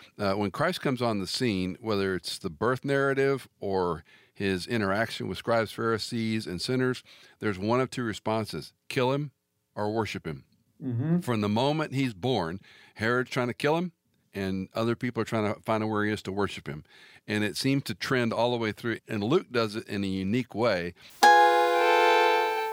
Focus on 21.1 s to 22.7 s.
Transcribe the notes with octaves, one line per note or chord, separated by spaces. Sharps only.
F4 G#4 B4 G#5
A4 G5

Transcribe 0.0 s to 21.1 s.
Uh, when Christ comes on the scene, whether it's the birth narrative or his interaction with scribes, Pharisees, and sinners, there's one of two responses kill him or worship him. Mm-hmm. From the moment he's born, Herod's trying to kill him, and other people are trying to find out where he is to worship him. And it seems to trend all the way through. And Luke does it in a unique way.